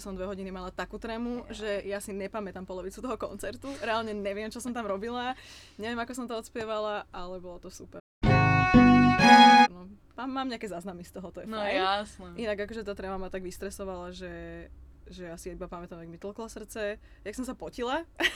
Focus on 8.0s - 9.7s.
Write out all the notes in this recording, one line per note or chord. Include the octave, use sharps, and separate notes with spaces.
G#1 C3 F#4
G1 B3
F#3 A#3 B3 G#5